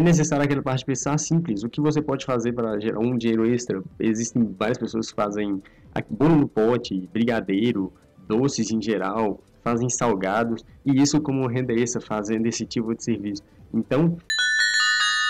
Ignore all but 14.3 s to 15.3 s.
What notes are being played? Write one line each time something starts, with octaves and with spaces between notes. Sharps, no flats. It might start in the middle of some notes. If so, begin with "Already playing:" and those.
Already playing: A6
F#6
F#6 A#6
A6
D#6
A6
D#6 G#6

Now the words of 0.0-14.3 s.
necessário aquela parte de pensar simples. O que você pode fazer para gerar um dinheiro extra? Existem várias pessoas que fazem bolo no pote, brigadeiro, doces em geral, fazem salgados, e isso como renda extra, fazendo esse tipo de serviço. Então,